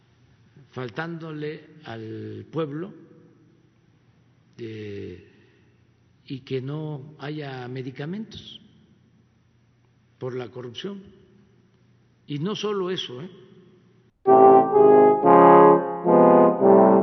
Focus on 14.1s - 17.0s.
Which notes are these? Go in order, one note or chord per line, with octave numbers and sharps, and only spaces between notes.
A1 C3 G4
G#1 C3 G#4
C#3 F3 G#3 G#4
C3 F3 G#3 B3
A2 C3 G3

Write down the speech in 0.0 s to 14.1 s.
faltándole al pueblo y que no haya medicamentos por la corrupción. Y no solo eso, ¿eh?